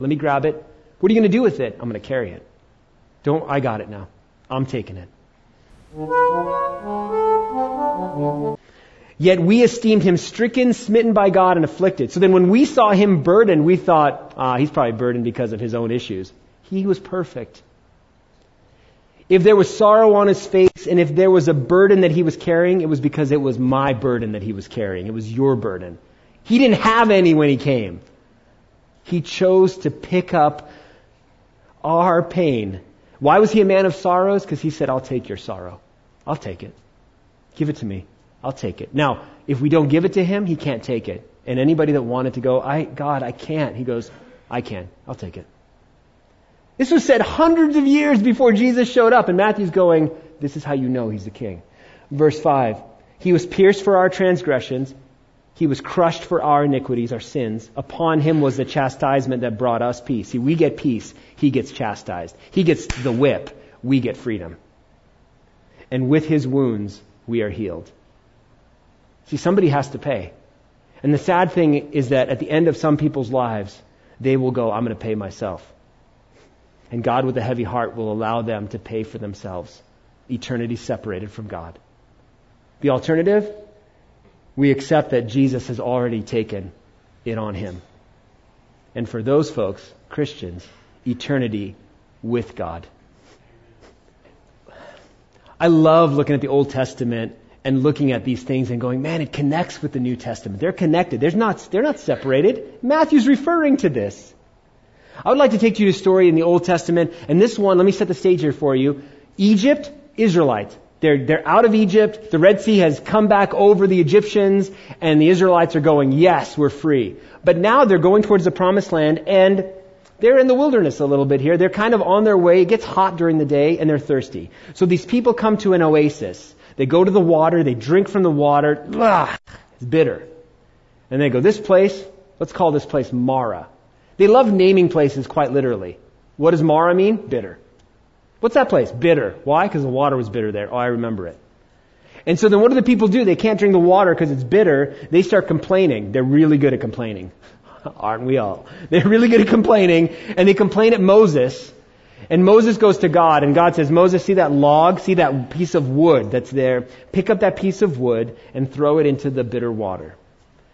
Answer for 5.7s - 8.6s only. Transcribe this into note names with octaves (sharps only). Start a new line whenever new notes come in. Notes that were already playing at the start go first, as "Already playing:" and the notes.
D#3
B4
F3
C#5
G#3
A4
C4
D4
F#3
D3
A3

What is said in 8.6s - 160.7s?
Yet we esteemed him stricken, smitten by God, and afflicted. So then when we saw him burdened, we thought, ah, he's probably burdened because of his own issues. He was perfect. If there was sorrow on his face and if there was a burden that he was carrying, it was because it was my burden that he was carrying. It was your burden. He didn't have any when he came. He chose to pick up our pain. Why was he a man of sorrows? Because he said, I'll take your sorrow. I'll take it. Give it to me. I'll take it. Now, if we don't give it to him, he can't take it. And anybody that wanted to go, I, God, I can't, he goes, I can. I'll take it. This was said hundreds of years before Jesus showed up, and Matthew's going, This is how you know he's the king. Verse 5 He was pierced for our transgressions, he was crushed for our iniquities, our sins. Upon him was the chastisement that brought us peace. See, we get peace, he gets chastised. He gets the whip, we get freedom. And with his wounds, we are healed. See, somebody has to pay. And the sad thing is that at the end of some people's lives, they will go, I'm going to pay myself. And God, with a heavy heart, will allow them to pay for themselves. Eternity separated from God. The alternative? We accept that Jesus has already taken it on him. And for those folks, Christians, eternity with God. I love looking at the Old Testament and looking at these things and going, man, it connects with the New Testament. They're connected. They're not, they're not separated. Matthew's referring to this. I would like to take you to a story in the Old Testament, and this one, let me set the stage here for you. Egypt, Israelites. They're, they're out of Egypt. The Red Sea has come back over the Egyptians, and the Israelites are going, yes, we're free. But now they're going towards the promised land, and they're in the wilderness a little bit here. They're kind of on their way. It gets hot during the day, and they're thirsty. So these people come to an oasis. They go to the water, they drink from the water. Blah, it's bitter. And they go, this place, let's call this place Mara. They love naming places quite literally. What does Mara mean? Bitter. What's that place? Bitter. Why? Because the water was bitter there. Oh, I remember it. And so then what do the people do? They can't drink the water because it's bitter. They start complaining. They're really good at complaining. Aren't we all? They're really good at complaining and they complain at Moses. And Moses goes to God and God says, Moses, see that log? See that piece of wood that's there? Pick up that piece of wood and throw it into the bitter water.